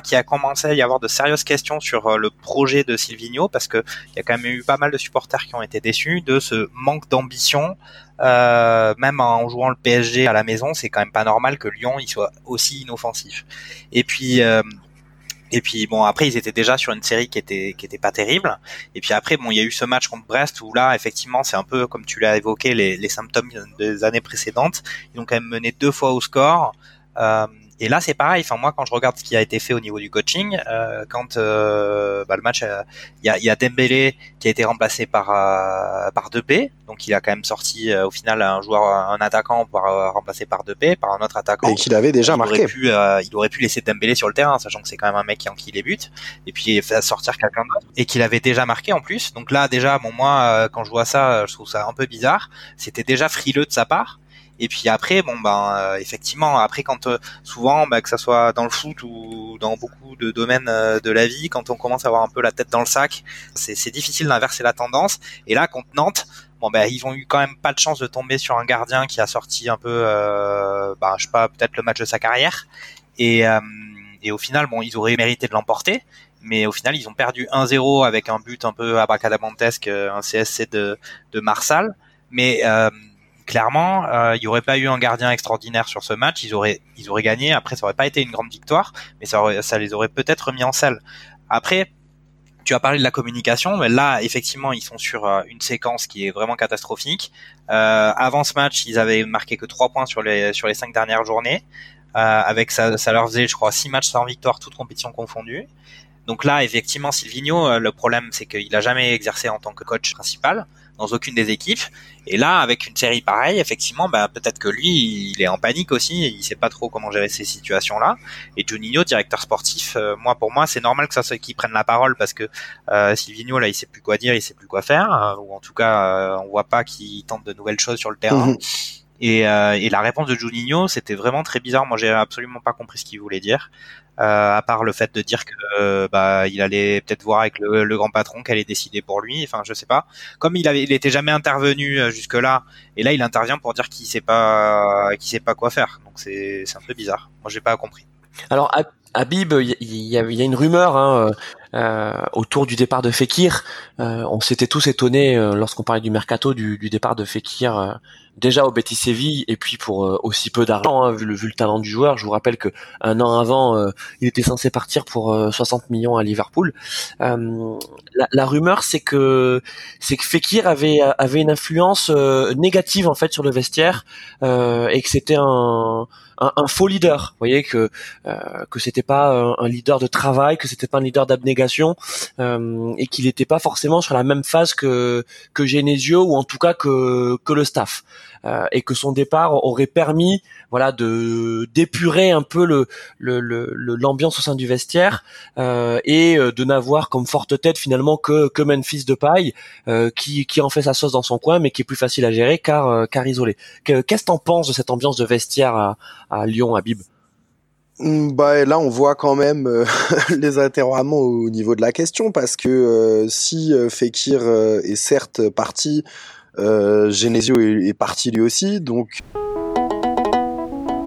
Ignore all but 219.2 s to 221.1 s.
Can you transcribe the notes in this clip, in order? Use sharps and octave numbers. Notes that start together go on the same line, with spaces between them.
G#4
E4
B3
G#3
B3
B3
G#3
B3
E4
C#4
E4
B3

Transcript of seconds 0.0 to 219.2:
qu'il a commencé à y avoir de sérieuses questions sur euh, le projet de Silvino, parce que il y a quand même eu pas mal de supporters qui ont été déçus de ce manque d'ambition. Euh, même en jouant le PSG à la maison, c'est quand même pas normal que Lyon il soit aussi inoffensif. Et puis euh, et puis bon après ils étaient déjà sur une série qui était qui était pas terrible. Et puis après bon il y a eu ce match contre Brest où là effectivement c'est un peu comme tu l'as évoqué les, les symptômes des années précédentes. Ils ont quand même mené deux fois au score. Euh, et là, c'est pareil. Enfin, moi, quand je regarde ce qui a été fait au niveau du coaching, euh, quand euh, bah, le match, euh, il y, a, y a Dembélé qui a été remplacé par euh, par 2P, donc il a quand même sorti au final un joueur, un attaquant par remplacé par 2P, par un autre attaquant. Et qu'il avait déjà il marqué. Aurait pu, il aurait pu laisser Dembélé sur le terrain, sachant que c'est quand même un mec qui enquille les buts, et puis sortir quelqu'un d'autre, et qu'il avait déjà marqué en plus. Donc là, déjà, bon, moi, quand je vois ça, je trouve ça un peu bizarre. C'était déjà frileux de sa part. Et puis après, bon ben euh, effectivement, après quand euh, souvent, ben, que ça soit dans le foot ou dans beaucoup de domaines euh, de la vie, quand on commence à avoir un peu la tête dans le sac, c'est difficile d'inverser la tendance. Et là, contre Nantes, bon ben ils ont eu quand même pas de chance de tomber sur un gardien qui a sorti un peu, ben, je sais pas, peut-être le match de sa carrière. Et, et au final, bon, ils auraient mérité de l'emporter mais au final ils ont perdu 1-0 avec un but un peu abracadabantesque, un CSC de, de Marsal. Mais euh, clairement, euh, il n'y aurait pas eu un gardien extraordinaire sur ce match. Ils auraient, gagné. Après, ça aurait pas été une grande victoire, mais ça, les aurait peut-être mis en selle. Après, tu as parlé de la communication, mais là, effectivement, ils sont sur euh, une séquence qui est vraiment catastrophique. Euh, avant ce match, ils avaient marqué que 3 points sur les sur cinq dernières journées. Avec ça, ça leur faisait, je crois, 6 matchs sans victoire, toutes compétitions confondues. Donc là, effectivement, Silvino, le problème, c'est qu'il a jamais exercé en tant que coach principal dans aucune des équipes. Et là, avec une série pareille, effectivement, bah, peut-être que lui, il est en panique aussi, et il sait pas trop comment gérer ces situations-là. Et Juninho, directeur sportif, euh, moi, pour moi, c'est normal que ça soit qui prenne la parole parce que euh, là, il sait plus quoi dire, il sait plus quoi faire, euh, ou en tout cas, on voit pas qu'il tente de nouvelles choses sur le terrain. Mhm. Et, et, la réponse de Juninho, c'était vraiment très bizarre. Moi, j'ai absolument pas compris ce qu'il voulait dire. Euh, à part le fait de dire que euh, bah il allait peut-être voir avec le, le grand patron qu'elle est décidée pour lui. Enfin, je sais pas. Comme il avait, il était jamais intervenu euh, jusque là, et là il intervient pour dire qu'il sait pas, qu'il sait pas quoi faire. Donc c'est un peu bizarre. Moi j'ai pas compris. Alors Habib, il y, a, y a une rumeur hein, euh, autour du départ de Fekir. Euh, on s'était tous étonnés euh, lorsqu'on parlait du mercato du, du départ de Fekir déjà au Betis Séville et puis pour aussi peu d'argent hein, vu, le, vu le talent du joueur. Je vous rappelle que un an avant, il était censé partir pour 60 millions à Liverpool. La, la, rumeur, c'est que c'est que Fekir avait avait une influence négative en fait sur le vestiaire et que c'était un un, un, faux leader. Vous voyez que euh, que c'était pas un, leader de travail, que c'était pas un leader d'abnégation euh, et qu'il n'était pas forcément sur la même phase que que Genesio ou en tout cas que que le staff. Euh, et que son départ aurait permis voilà de d'épurer un peu le l'ambiance le, au sein du vestiaire euh, et euh, de n'avoir comme forte tête finalement que que Memphis de paille qui qui en fait sa sauce dans son coin mais qui est plus facile à gérer car car isolé. Qu'est-ce que t'en penses de cette ambiance de vestiaire à, à Lyon, à Bib. Mm, bah là on voit quand même les interrogations au niveau de la question parce que si Fekir est certes parti euh, Genesio est, parti lui aussi, donc